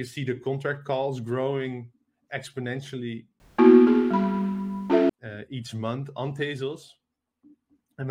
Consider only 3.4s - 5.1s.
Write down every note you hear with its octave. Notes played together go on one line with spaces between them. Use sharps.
A#3 B3 E4 F#4
G#4
G3 B5
C#4 F4 A4 E5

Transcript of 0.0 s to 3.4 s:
you see the contract calls growing exponentially